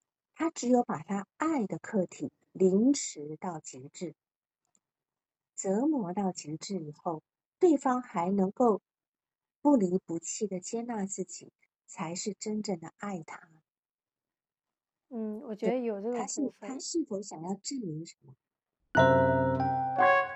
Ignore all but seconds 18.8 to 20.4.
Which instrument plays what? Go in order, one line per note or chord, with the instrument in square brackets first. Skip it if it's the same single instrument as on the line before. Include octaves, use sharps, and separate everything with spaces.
[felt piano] F#2 C3 E5 [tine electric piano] C5 A#5 F#6
[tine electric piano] G5
[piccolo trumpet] C#5 [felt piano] F#5 C6 G#6